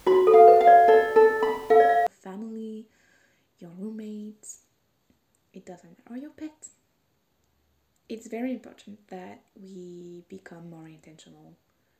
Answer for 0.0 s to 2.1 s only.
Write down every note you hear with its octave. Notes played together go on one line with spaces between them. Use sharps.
F#4 B5
A4
F5
B4
F5
D5
A4 D5
A4
B5
A4 F5
D5
F5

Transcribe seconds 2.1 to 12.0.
family, your roommates, it doesn't matter, or your pet. It's very important that we become more intentional,